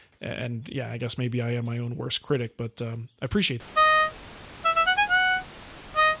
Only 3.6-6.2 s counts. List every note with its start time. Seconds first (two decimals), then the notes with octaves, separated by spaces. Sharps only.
3.77 D#5
4.65 E5
4.77 E5
4.87 F#5
4.98 G#5
5.09 F#5
5.97 D#5